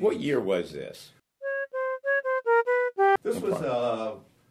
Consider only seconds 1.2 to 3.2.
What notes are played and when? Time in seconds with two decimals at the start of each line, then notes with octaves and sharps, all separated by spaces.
1.42 C#5
1.73 C5
2.04 C#5
2.24 C5
2.46 A#4
2.66 B4
2.97 G4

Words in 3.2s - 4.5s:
This was uh,